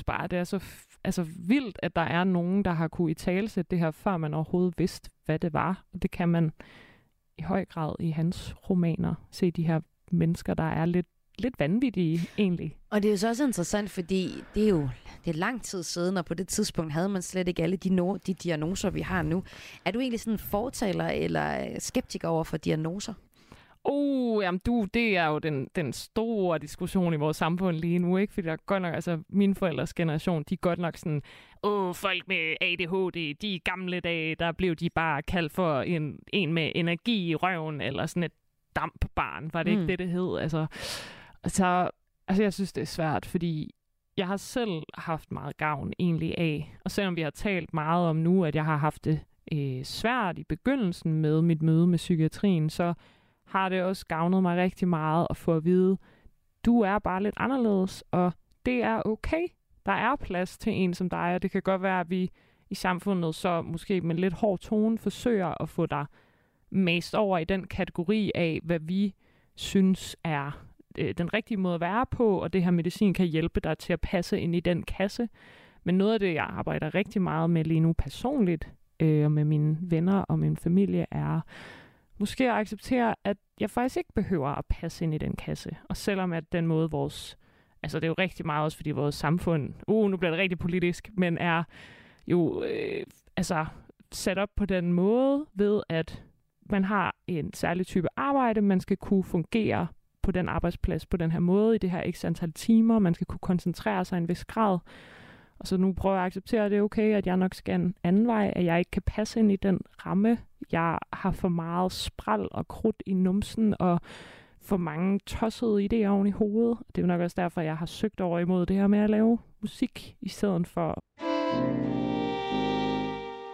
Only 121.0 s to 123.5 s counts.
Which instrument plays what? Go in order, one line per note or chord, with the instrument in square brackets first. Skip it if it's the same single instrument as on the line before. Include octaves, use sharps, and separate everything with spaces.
[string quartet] D4 E4 C5
[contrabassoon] A#1 [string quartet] C3
[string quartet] G4 A#4
[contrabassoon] G#1